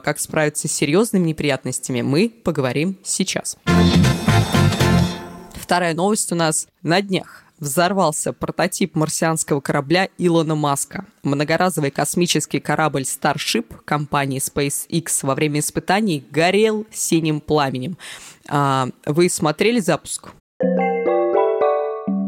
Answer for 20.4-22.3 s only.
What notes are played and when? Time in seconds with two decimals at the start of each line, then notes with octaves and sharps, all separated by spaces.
20.60 F#3 B4 C5
20.77 A#4 G5 C7
21.06 F4 B4 D5 G5 C#6
21.33 G4 A4 D5 E5 G5 B5
21.61 A4 D5 E5 F#5 C#6 D6
22.08 G3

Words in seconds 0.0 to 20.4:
А как справиться с серьезными неприятностями, мы поговорим сейчас. Вторая новость у нас на днях взорвался прототип марсианского корабля Илона Маска. Многоразовый космический корабль Starship компании SpaceX во время испытаний горел синим пламенем. А, вы смотрели запуск?